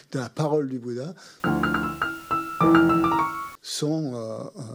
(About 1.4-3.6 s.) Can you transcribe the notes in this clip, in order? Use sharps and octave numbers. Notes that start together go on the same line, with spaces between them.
D2 D3 F3 F6
F6
F6
E6
F6
E6
F1 E2 E3 D6
F6
E6
D6
A#5
C#6